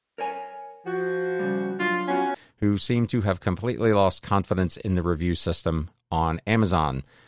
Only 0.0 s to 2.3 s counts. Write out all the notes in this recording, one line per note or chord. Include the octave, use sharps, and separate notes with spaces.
A#4 C#5 G#5
F3 F#4
C#3 G3
F#3 D4 F4
B3 C#4 F4 F#4